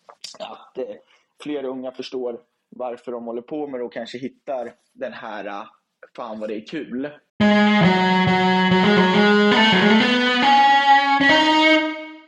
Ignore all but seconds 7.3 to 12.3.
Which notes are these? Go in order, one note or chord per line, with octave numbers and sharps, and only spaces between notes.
G#3
E3
F#3
F#3
F#3
G#3
F#3
G#3
B3
A3
F#3
G#3
A3
B3
C#4
C#4
D#4